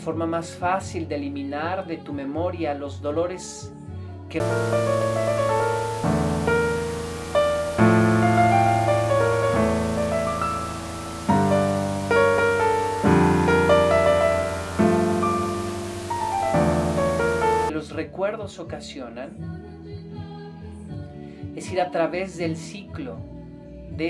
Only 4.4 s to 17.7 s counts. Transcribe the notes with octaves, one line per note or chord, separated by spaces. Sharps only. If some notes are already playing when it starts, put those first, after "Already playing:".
Already playing: A2 F3 A3 D5
A#4
D5
C#5
C#5
E5
D5
C#5
A4
A#4
E2 D3 A3
A#4
D5
A2 F3 A3
F5
F5
G5
F5
D5
C#5
A#4
C#5
C#5
E2 E3 A3
D5
E5
D6
E6
G2 D3 G3 A#5
D5
A#4
C#5
A#4
A4
F2 D3 G3
A#4
D5
E5
D5
E5
G2 F3 A3
D6
A#5
A5
G5
E5
E2 D3 F3 A3 D5
C#5
A#4
A4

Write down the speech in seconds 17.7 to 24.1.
los recuerdos ocasionan es ir a través del ciclo de